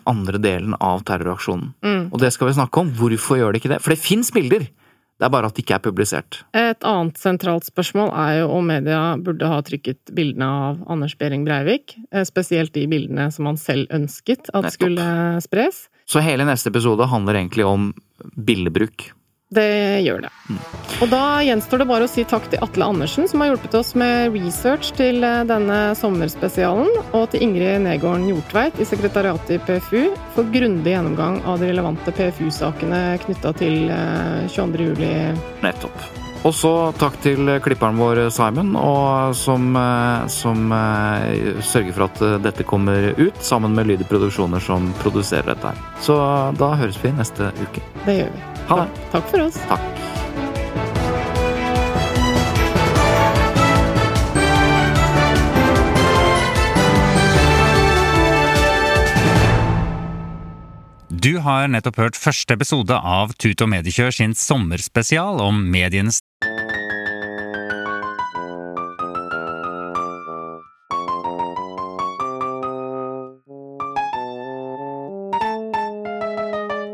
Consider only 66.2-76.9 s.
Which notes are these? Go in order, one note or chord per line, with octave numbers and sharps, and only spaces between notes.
A2 A6
A6
A6
G#2 A#6
G#6
A6
A6
A6
G6
F#6
C#6
C6
B5
F2 B5
D6
F2 D#6
E6
E2 F6
E6
F2 D#6
D6
E2
F2 C#6
C6
F2 A#5
A#5
F#2 B5
C6
C#6
C3 D6
D6
D#6
C#3
D6
G#5
B2 A5
C3
C#3
G3
A#5
A3 A5
G#3 A5
F5
E5
E5
D#5
D5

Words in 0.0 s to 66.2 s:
andre delen av terroraksjonen. Mm. Og det skal vi snakke om. Hvorfor gjør det ikke det? For det fins bilder! Det er bare at det ikke er publisert. Et annet sentralt spørsmål er jo om media burde ha trykket bildene av Anders Behring Breivik, eh, spesielt de bildene som han selv ønsket at Nettopp. skulle spres. Så hele neste episode handler egentlig om bildebruk. Det gjør det. Og da gjenstår det bare å si takk til Atle Andersen, som har hjulpet oss med research til eh, denne sommerspesialen, og til Ingrid Negården Hjortveit i sekretariatet i PFU for grundig gjennomgang av de relevante PFU-sakene knytta til eh, 22. juli. Nettopp. Og så takk til klipperen vår Simon, og som, eh, som eh, sørger for at eh, dette kommer ut, sammen med Lyder Produksjoner som produserer dette her. Så da høres vi neste uke. Det gjør vi. Ha det. Takk for oss. Takk. Du har nettopp hørt første episode av Tut og Mediekjør sin sommerspesial om medienes